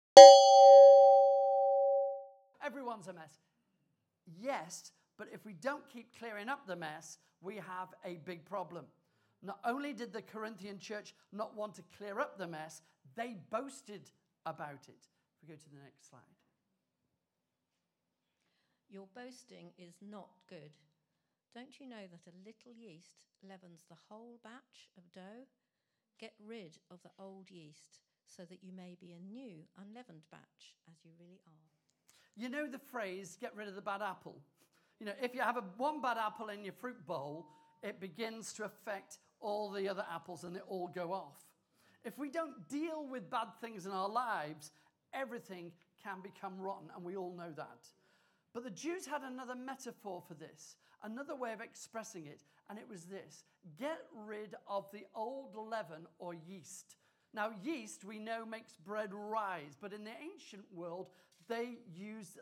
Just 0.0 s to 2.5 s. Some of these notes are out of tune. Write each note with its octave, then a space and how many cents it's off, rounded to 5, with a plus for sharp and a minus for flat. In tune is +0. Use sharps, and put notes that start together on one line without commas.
C#5 +0 G5 +0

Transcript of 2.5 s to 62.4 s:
everyone's a mess. Yes, but if we don't keep clearing up the mess, we have a big problem. Not only did the Corinthian church not want to clear up the mess, they boasted about it. If we go to the next slide. Your boasting is not good. Don't you know that a little yeast leavens the whole batch of dough? Get rid of the old yeast so that you may be a new, unleavened batch as you really are. You know the phrase, get rid of the bad apple? You know, if you have a, one bad apple in your fruit bowl, it begins to affect all the other apples and they all go off. If we don't deal with bad things in our lives, everything can become rotten, and we all know that. But the Jews had another metaphor for this, another way of expressing it, and it was this get rid of the old leaven or yeast. Now, yeast we know makes bread rise, but in the ancient world, they used